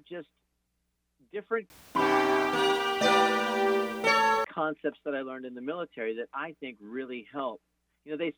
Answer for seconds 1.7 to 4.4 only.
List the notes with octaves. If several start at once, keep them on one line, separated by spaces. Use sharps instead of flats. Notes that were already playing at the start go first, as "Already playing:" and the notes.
F#2 B2 C4 D#4 G4 B5
A#3
A3 A#3 E4 B4 D5 G5
A4 C#5